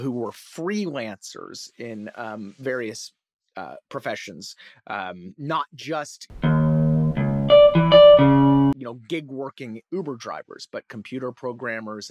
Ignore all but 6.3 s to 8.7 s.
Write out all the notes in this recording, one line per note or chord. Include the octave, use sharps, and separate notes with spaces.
D#2
C#2
D5
E3
D5
C#3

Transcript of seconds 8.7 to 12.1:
you know gig working Uber drivers, but computer programmers